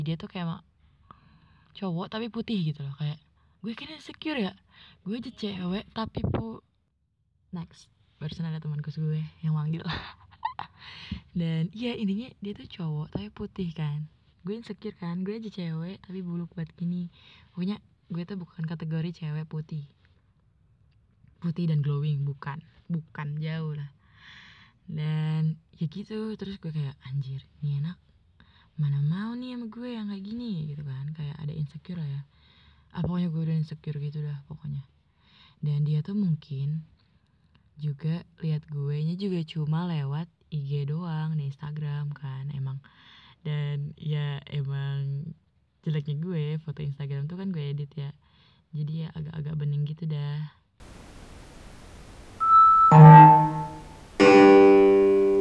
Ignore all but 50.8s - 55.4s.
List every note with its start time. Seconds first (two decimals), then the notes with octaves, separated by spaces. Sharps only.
52.40 E6
52.92 D#3 A5
54.20 G2